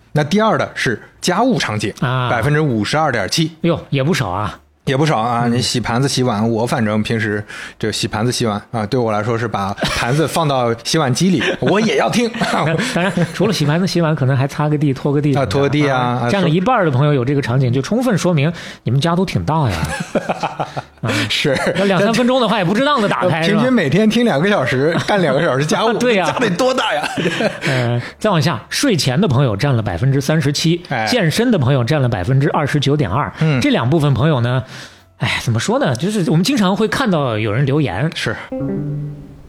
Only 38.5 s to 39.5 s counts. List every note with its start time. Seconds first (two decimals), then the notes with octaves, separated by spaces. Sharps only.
38.52 C4
38.60 C#3
38.68 G3
38.77 D3